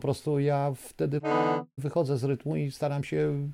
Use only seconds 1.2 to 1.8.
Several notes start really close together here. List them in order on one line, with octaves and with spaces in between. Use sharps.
D3 D#4 B3 E3